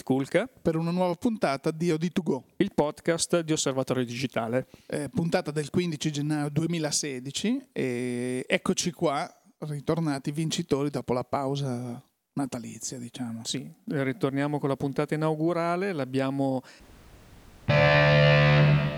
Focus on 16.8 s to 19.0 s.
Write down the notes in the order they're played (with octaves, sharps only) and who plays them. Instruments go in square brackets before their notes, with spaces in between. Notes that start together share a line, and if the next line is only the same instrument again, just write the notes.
[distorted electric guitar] D2 D5